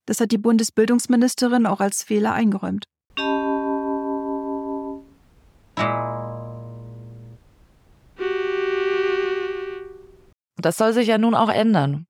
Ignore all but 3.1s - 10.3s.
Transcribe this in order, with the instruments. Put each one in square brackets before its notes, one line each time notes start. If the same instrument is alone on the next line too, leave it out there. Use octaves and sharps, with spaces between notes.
[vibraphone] C#4 G4 D#5 A5 B5
[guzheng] A#2 G#3 E4
[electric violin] F#4 G4